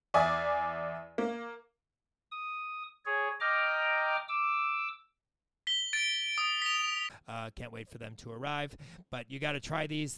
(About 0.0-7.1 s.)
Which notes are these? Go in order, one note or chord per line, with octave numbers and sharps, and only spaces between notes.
E2 D5 E5 G#5 D#6
A#3
D#6
G#4 C#5
D#5 G5 A#5 D6 F6
D6 E6
B6 G7
A6 D7
D#6
B6 F7